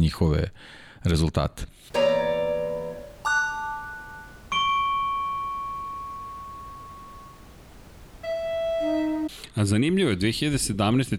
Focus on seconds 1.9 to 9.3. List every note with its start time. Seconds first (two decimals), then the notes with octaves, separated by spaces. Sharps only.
1.94 E2 A#2 E3 C#5 D5 A#5
3.25 A5 D6 F#6
4.52 C#6 D7 G7
8.24 E5
8.80 D#4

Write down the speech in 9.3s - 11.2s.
A zanimljivo je, 2017.